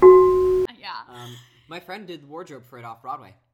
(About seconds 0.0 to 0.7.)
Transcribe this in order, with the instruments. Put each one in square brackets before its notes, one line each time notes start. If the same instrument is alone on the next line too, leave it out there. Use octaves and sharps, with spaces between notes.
[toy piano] F#4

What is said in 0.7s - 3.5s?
yeah. Um, my friend did wardrobe for it off Broadway.